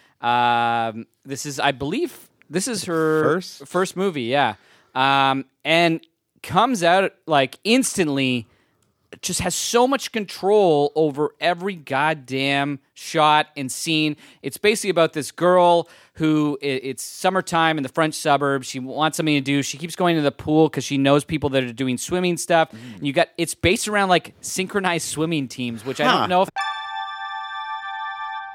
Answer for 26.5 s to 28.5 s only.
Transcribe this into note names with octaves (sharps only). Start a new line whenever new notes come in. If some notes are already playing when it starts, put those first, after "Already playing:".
G5 A5 D6 A6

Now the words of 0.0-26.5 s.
Um, this is, I believe, this is her First? first movie, yeah. Um, and comes out like instantly just has so much control over every goddamn shot and scene. It's basically about this girl who it's summertime in the French suburbs. She wants something to do. She keeps going to the pool because she knows people that are doing swimming stuff. And you got it's based around like synchronized swimming teams, which I don't know if